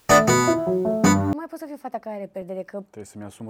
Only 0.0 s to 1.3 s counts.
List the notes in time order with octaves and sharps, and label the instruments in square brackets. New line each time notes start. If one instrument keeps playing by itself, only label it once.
[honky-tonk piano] A3 [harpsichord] B3 D4
[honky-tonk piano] B2 [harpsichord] B3
[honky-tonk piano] E4
F#3
A3
[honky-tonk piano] G2 [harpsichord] B3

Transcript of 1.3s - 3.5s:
mai pot să fiu fata care are perdere, că Trebuie să-mi asum